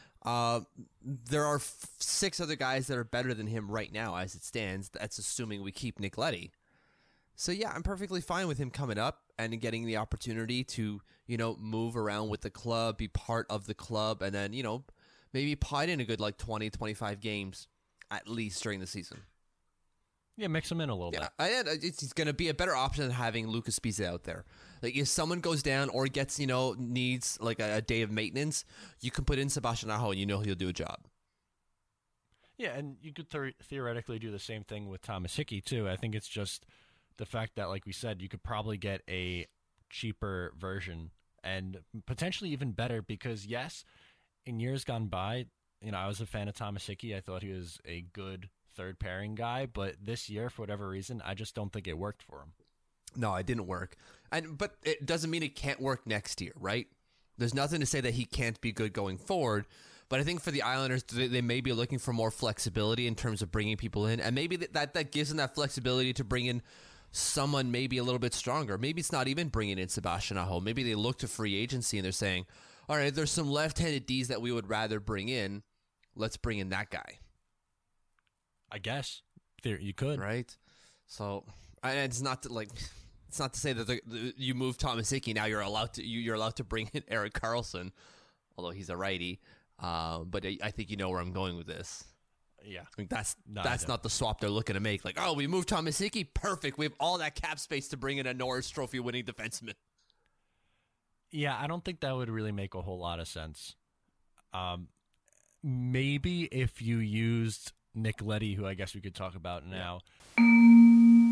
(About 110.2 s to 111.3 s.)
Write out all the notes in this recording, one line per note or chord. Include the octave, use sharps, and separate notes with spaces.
A#3